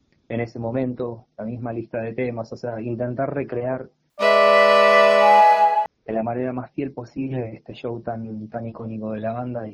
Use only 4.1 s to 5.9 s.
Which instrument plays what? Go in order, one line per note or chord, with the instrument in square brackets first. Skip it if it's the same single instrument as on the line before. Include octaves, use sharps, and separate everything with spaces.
[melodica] G#3 [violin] B4 E5 [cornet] D5
[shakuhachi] G#5